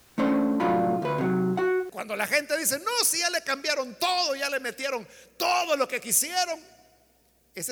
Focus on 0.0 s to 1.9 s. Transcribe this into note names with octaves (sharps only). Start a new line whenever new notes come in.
A3 C#4 D4 C5
C2 A2 F#3 D4 F4 B5
D2 B4
C3 F#3
F#4 F#5